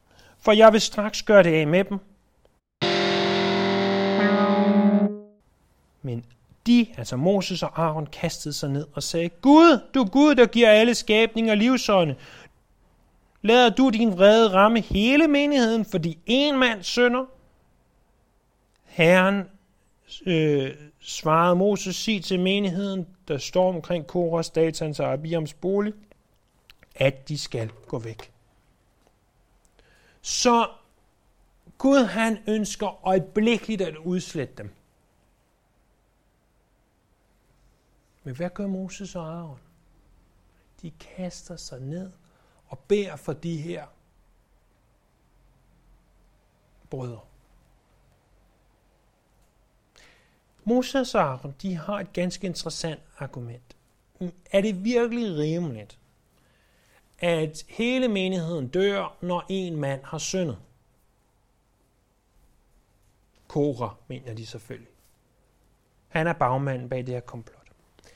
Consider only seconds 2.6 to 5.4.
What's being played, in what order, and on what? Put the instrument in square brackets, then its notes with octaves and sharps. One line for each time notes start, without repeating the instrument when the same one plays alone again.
[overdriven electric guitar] G3 F4
[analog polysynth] G#3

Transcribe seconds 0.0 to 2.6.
for jeg vil straks gøre det af med dem.